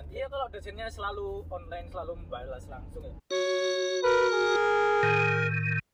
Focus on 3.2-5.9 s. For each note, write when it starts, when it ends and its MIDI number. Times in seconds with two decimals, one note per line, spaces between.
3.31 4.56 66
3.31 4.00 73
4.03 5.47 70
4.03 4.28 71
4.34 5.55 68
5.03 5.79 45
5.03 5.79 51